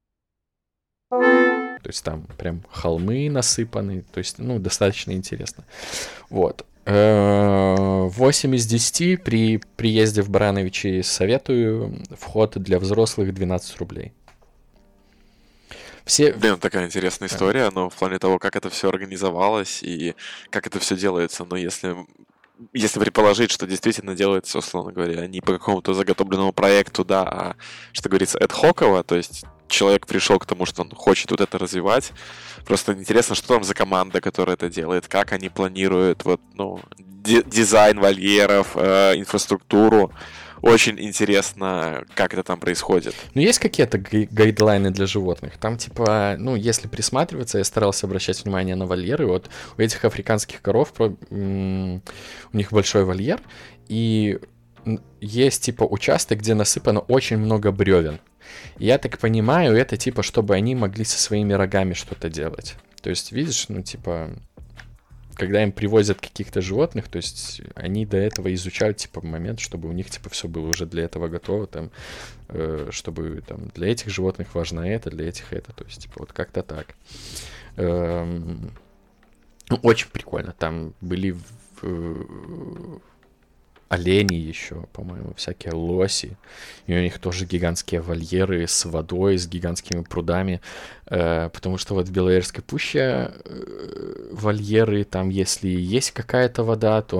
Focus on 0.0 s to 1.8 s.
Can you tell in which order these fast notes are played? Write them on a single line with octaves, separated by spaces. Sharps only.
B3 F4 C4 A4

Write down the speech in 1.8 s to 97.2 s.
то есть там прям холмы насыпаны, то есть, ну, достаточно интересно. Вот. 8 э, из 10 при приезде в Барановичи советую. Вход для взрослых 12 рублей. Все... Блин, такая интересная история, но в плане того, как это все организовалось и как это все делается. Но если, если предположить, что действительно делается, условно говоря, не по какому-то заготовленному проекту, да, а, что говорится, эдхоково, то есть человек пришел к тому, что он хочет вот это развивать, Просто интересно, что там за команда, которая это делает, как они планируют вот, ну, дизайн вольеров, э, инфраструктуру. Очень интересно, как это там происходит. Ну, есть какие-то гайдлайны для животных? Там, типа, ну, если присматриваться, я старался обращать внимание на вольеры. Вот у этих африканских коров у них большой вольер, и есть, типа, участок, где насыпано очень много бревен. Я так понимаю, это типа, чтобы они могли со своими рогами что-то делать. То есть, видишь, ну, типа, когда им привозят каких-то животных, то есть они до этого изучают, типа, момент, чтобы у них, типа, все было уже для этого готово, там, э, чтобы, там, для этих животных важно это, для этих это, то есть, типа, вот как-то так. Эм, ну, очень прикольно, там были в, олени еще, по-моему, всякие лоси. И у них тоже гигантские вольеры с водой, с гигантскими прудами. Э, потому что вот в Белоярской пуще э, вольеры, там если есть какая-то вода, то